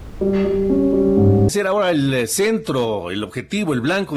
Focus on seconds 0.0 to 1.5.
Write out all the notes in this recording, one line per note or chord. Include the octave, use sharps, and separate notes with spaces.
G3
G3
C#4
G3
G#2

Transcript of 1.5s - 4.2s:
ser ahora el centro, el objetivo, el blanco